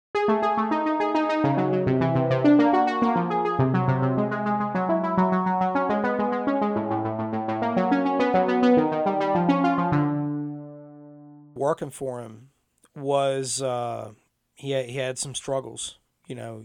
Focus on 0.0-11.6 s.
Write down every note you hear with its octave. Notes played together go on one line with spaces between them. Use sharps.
G#4
A3
G#4
A3
D#4
D#4
G#4
D#4
D#4
C#3
F#3
F#3
C3
E3
C3
C3
D4
A#3
F#4
F#4
A#3
F3
G#4
G#4
C3
F#3
C3
C3
G#3
G#3
G#3
G#3
F#3
E4
E4
F#3
F#3
F#3
F#3
C#4
G#3
B3
G#3
G#3
C#4
G#3
A2
A2
A2
A2
A2
A2
A#3
F#3
C#4
C#4
B3
F#3
B3
B3
D#3
D#3
G3
G3
F3
C#4
F4
F3
D3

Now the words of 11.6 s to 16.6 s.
working for him was uh, he had, he had some struggles. You know,